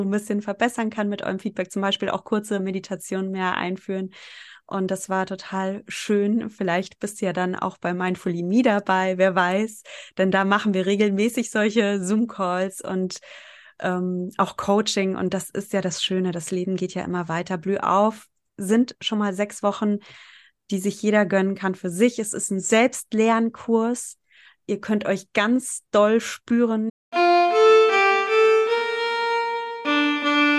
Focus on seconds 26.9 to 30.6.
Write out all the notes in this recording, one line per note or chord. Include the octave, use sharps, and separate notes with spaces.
F4
A4
G4
A4
A#4
D4
D4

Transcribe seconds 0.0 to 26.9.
ein bisschen verbessern kann mit eurem Feedback, zum Beispiel auch kurze Meditationen mehr einführen. Und das war total schön. Vielleicht bist du ja dann auch bei Mindfully Me dabei, wer weiß. Denn da machen wir regelmäßig solche Zoom-Calls und ähm, auch Coaching. Und das ist ja das Schöne. Das Leben geht ja immer weiter. Blüh auf sind schon mal sechs Wochen, die sich jeder gönnen kann für sich. Es ist ein Selbstlernkurs. Ihr könnt euch ganz doll spüren.